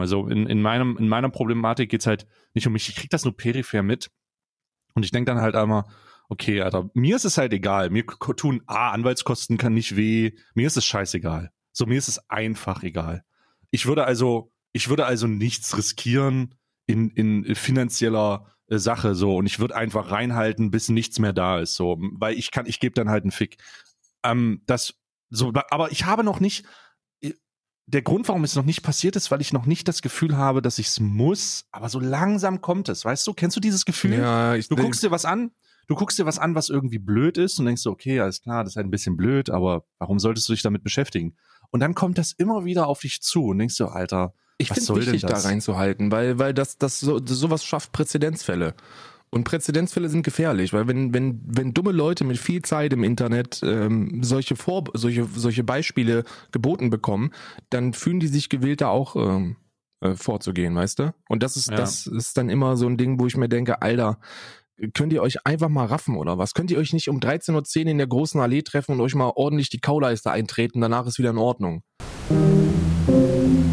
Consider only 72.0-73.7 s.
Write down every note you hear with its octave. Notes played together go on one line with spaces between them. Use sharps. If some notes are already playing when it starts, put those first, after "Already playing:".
D#3 G3
E2
C3 F#3 C4
E2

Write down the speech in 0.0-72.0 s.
Also in, in, meinem, in meiner Problematik geht's halt nicht um mich. Ich krieg das nur peripher mit. Und ich denk dann halt einmal, okay, Alter, mir ist es halt egal. Mir tun A, Anwaltskosten kann nicht weh. Mir ist es scheißegal. So, mir ist es einfach egal. Ich würde also, ich würde also nichts riskieren in, in finanzieller äh, Sache so und ich würde einfach reinhalten, bis nichts mehr da ist so, weil ich kann, ich gebe dann halt einen Fick. Ähm, das so, aber ich habe noch nicht äh, der Grund, warum es noch nicht passiert ist, weil ich noch nicht das Gefühl habe, dass ich es muss, aber so langsam kommt es, weißt du? Kennst du dieses Gefühl? Ja, ich, du guckst dir was an, du guckst dir was an, was irgendwie blöd ist und denkst so, okay, alles klar, das ist halt ein bisschen blöd, aber warum solltest du dich damit beschäftigen? Und dann kommt das immer wieder auf dich zu und denkst so, Alter, ich was finde soll wichtig, denn da das? reinzuhalten, weil, weil das, das so, sowas schafft Präzedenzfälle. Und Präzedenzfälle sind gefährlich, weil wenn, wenn, wenn dumme Leute mit viel Zeit im Internet ähm, solche, Vor solche, solche Beispiele geboten bekommen, dann fühlen die sich gewillt, da auch ähm, äh, vorzugehen, weißt du? Und das ist, Ja. das ist dann immer so ein Ding, wo ich mir denke, Alter, könnt ihr euch einfach mal raffen oder was? Könnt ihr euch nicht um 13.10 Uhr in der großen Allee treffen und euch mal ordentlich die Kauleiste eintreten, danach ist wieder in Ordnung.